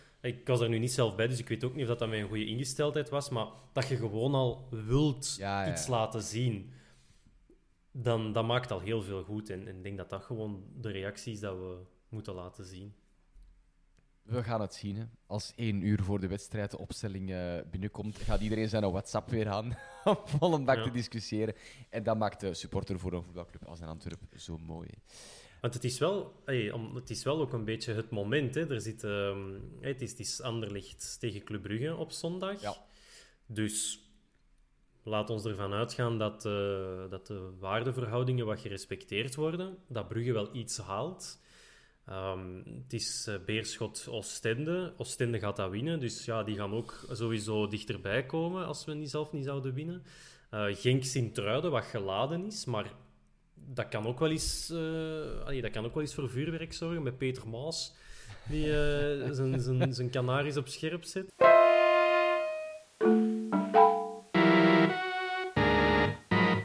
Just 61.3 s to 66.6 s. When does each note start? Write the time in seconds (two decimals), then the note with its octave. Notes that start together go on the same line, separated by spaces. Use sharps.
61.41 F4 C5 D#5 E5
63.01 A3 F4 A4
63.53 G3 D4
63.74 A4 F5 G5 G#5 B5
64.35 E3 F#3 G3 E4 F4 A#4
64.90 F#4
65.57 D2 G#2 A#3 D4 G#4 A#5
66.31 G#2 F3 F#3 A#4 D#5 B5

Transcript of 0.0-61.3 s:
Ik was er nu niet zelf bij, dus ik weet ook niet of dat, dat mijn goede ingesteldheid was, maar dat je gewoon al wilt Ja, ja. iets laten zien, dan dat maakt al heel veel goed. En en ik denk dat dat gewoon de reactie is dat we moeten laten zien. We gaan het zien. Hè. Als één uur voor de wedstrijd de opstelling eh, binnenkomt, gaat iedereen zijn WhatsApp weer aan om vol een bak Ja. te discussiëren. En dat maakt de supporter voor een voetbalclub als een Antwerp zo mooi. hè. Want het is wel, hey, het is wel ook een beetje het moment. Hè. Er zit, ehm, het, is, het is Anderlecht tegen Club Brugge op zondag. Ja. Dus laat ons ervan uitgaan dat, eh, dat de waardeverhoudingen wat gerespecteerd worden. Dat Brugge wel iets haalt. Ehm, het is eh, Beerschot Oostende. Oostende gaat dat winnen. Dus ja, die gaan ook sowieso dichterbij komen als we niet zelf niet zouden winnen. Eh Genk Sint-Truiden, wat geladen is. Maar dat kan ook wel eens, eh, dat kan ook wel eens voor vuurwerk zorgen met Peter Maas. Die eh, zijn, zijn, zijn kanaries op scherp zet.